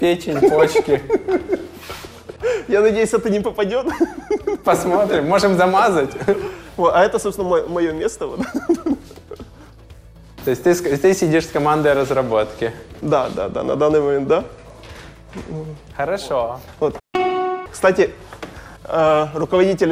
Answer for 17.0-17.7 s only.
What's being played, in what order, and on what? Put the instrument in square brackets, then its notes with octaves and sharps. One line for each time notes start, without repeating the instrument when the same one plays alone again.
[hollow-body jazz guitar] F#4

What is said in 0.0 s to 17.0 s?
печень, почки. Я надеюсь, это не попадет. Посмотрим. Можем замазать. А это, собственно, мое место. Вот. То есть ты, ты сидишь с командой разработки. Да, да, да, на данный момент, да. Хорошо. Вот,